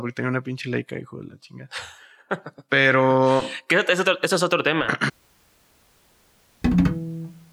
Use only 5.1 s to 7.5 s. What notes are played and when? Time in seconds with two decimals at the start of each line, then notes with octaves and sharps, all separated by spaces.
6.64 B3
6.71 F3
6.78 C#4
6.85 E3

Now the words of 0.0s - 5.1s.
porque tenía una pinche Leica, hijo de la chingada. Pero... eso, es otro tema,